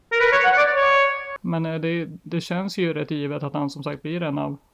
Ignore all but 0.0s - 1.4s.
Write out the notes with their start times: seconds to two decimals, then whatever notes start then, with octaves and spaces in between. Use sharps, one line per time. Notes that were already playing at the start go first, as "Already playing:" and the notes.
0.12 A#4
0.20 B4
0.32 C#5
0.44 F#5
0.57 D5
0.76 C#5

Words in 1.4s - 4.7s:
Men eh, det, det känns ju rätt givet att han som sagt blir en av